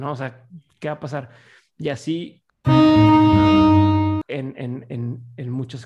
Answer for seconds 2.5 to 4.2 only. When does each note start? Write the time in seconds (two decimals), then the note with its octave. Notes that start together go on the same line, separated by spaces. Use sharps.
2.67 C3 D#4
2.96 A2
3.10 D#4
3.32 G2
3.54 G2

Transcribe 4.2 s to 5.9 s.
en, en, en, en muchas